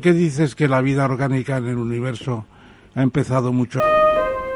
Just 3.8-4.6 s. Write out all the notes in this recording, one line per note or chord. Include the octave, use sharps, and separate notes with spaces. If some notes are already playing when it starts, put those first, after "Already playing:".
Already playing: D#5
C5